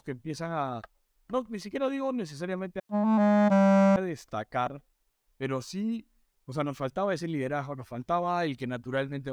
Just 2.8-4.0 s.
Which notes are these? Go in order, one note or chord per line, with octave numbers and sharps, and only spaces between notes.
G#3
A3
G#3
G3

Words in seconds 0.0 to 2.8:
que empiezan a, no, ni siquiera digo necesariamente